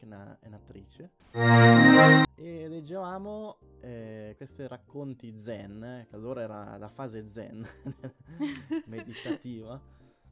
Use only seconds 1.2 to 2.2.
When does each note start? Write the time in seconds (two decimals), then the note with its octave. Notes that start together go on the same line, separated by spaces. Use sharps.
1.33 A#2 A#3 A#6
1.73 D#3 C4 A#6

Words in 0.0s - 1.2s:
è una- è un'attrice,